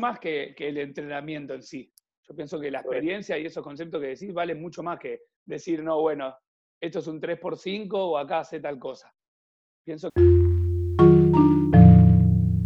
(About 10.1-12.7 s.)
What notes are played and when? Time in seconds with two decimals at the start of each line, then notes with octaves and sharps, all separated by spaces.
10.16 F2 F4
10.99 D#3 F#3 F4 G#4 C#6
11.33 D4 D#4 A#5
11.73 E2 A2 D3 F3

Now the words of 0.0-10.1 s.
más que, el entrenamiento en sí. Yo pienso que la experiencia y esos conceptos que decís valen mucho más que decir, no, bueno, esto es un 3x5 o acá hace tal cosa. Pienso